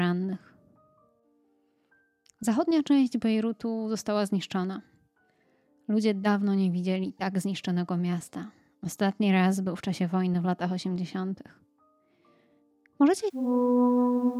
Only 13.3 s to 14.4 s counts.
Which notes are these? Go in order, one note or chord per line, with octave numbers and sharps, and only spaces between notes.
C4
B3
B3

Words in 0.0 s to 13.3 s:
rannych. Zachodnia część Bejrutu została zniszczona. Ludzie dawno nie widzieli tak zniszczonego miasta. Ostatni raz był w czasie wojny w latach 80. Możecie